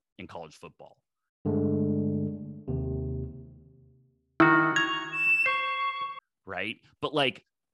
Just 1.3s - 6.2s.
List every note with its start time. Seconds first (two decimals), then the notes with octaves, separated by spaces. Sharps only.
1.45 G2 D3 G#3 A3
2.68 D#2 C3
4.40 D#3 E4 F#4
4.76 A#5 C#6 G#6
5.11 E7
5.46 C5 C#6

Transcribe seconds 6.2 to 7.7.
right? But like